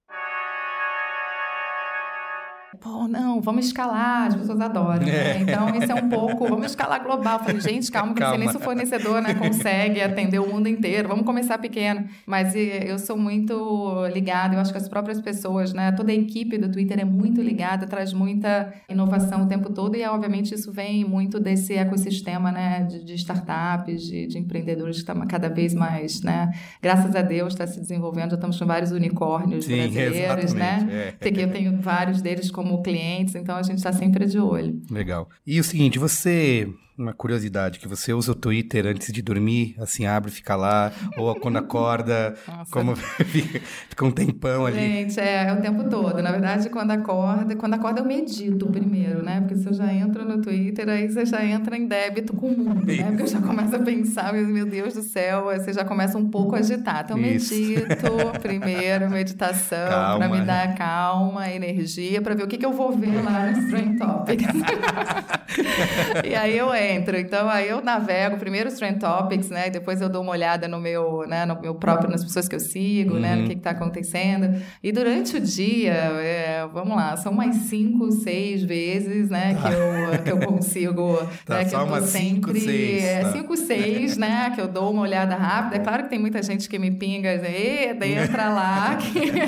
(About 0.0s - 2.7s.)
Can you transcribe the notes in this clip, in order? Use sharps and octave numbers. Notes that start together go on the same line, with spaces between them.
G3 D4 F#4 C#5 D#5 G#5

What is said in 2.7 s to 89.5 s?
Pô, não, vamos escalar, as pessoas adoram. Né? É. Então, isso é um pouco, vamos escalar global. Eu falei, gente, calma, que calma. nem se o fornecedor né, consegue atender o mundo inteiro, vamos começar pequeno. Mas eu sou muito ligada, eu acho que as próprias pessoas, né, toda a equipe do Twitter é muito ligada, traz muita inovação o tempo todo e, obviamente, isso vem muito desse ecossistema né, de, de startups, de, de empreendedores que está cada vez mais, né, graças a Deus, está se desenvolvendo, já estamos com vários unicórnios Sim, brasileiros, né? É. É. Eu tenho vários deles como clientes, então a gente está sempre de olho. Legal. E o seguinte, você uma curiosidade, que você usa o Twitter antes de dormir, assim, abre e fica lá, ou quando acorda, Nossa. como fica, um tempão ali. Gente, é, é o tempo todo. Na verdade, quando acorda, quando acorda eu medito primeiro, né? Porque se eu já entro no Twitter, aí você já entra em débito com o mundo, né? Porque eu já começo a pensar, meu Deus do céu, aí você já começa um pouco agitado. Então, Isso. medito primeiro, meditação, para me dar calma, energia, para ver o que, que eu vou ver lá no Strain Topics. e aí eu entro entro. Então, aí eu navego primeiro os Trend Topics, né? E depois eu dou uma olhada no meu, né? No meu próprio, nas pessoas que eu sigo, uhum. né? No uhum. que está acontecendo. E durante o dia, é, vamos lá, são mais cinco, seis vezes, né? Que, eu, que eu consigo. Tá, né, que só eu sempre. Cinco, seis, é, tá. cinco, seis, né? Que eu dou uma olhada rápida. É claro que tem muita gente que me pinga, e entra lá, que